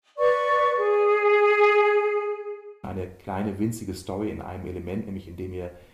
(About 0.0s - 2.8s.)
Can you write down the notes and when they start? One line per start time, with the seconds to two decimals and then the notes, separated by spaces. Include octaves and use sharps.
0.18 B4 D5 C#6
0.77 G#4